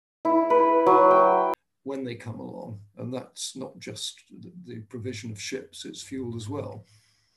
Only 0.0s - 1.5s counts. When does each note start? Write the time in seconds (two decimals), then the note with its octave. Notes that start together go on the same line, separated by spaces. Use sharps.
0.25 E4
0.50 B4
0.86 F#3
1.11 G5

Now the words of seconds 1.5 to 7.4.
when they come along. And that's not just the provision of ships, it's fuel as well.